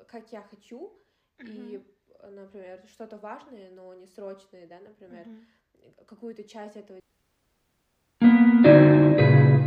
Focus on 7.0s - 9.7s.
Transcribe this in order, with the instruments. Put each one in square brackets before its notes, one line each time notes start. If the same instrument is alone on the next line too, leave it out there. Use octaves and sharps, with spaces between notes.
[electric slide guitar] A#3 B3
D3 C4 D#4 E4 F#4 D5
A#2 C#3 G#4 B4